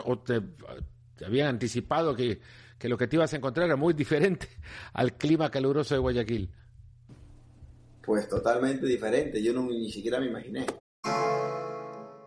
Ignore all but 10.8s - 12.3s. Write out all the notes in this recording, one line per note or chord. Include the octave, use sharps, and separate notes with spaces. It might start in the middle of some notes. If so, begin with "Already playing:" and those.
C#3 E3 A3 F4 C6 C#6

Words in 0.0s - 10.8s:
o te, habían anticipado que, que, lo que te ibas a encontrar era muy diferente al clima caluroso de Guayaquil. Pues totalmente diferente, yo no, ni siquiera me imaginé.